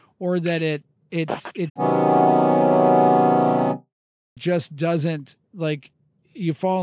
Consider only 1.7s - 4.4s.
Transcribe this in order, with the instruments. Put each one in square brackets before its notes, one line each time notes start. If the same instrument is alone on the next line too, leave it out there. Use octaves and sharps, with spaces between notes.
[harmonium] C3 D#3 F#3 B3 C#4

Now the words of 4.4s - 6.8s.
just doesn't like you fall